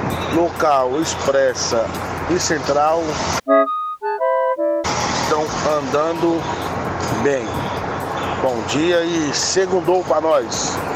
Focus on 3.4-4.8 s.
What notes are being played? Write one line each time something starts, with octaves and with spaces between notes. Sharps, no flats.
C#4 G#4 E5 D#6
D#6
G#4 A5 F#6
C5 E5 B5
E4 D5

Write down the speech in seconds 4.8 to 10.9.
estão andando bem. Bom dia e segundou para nós.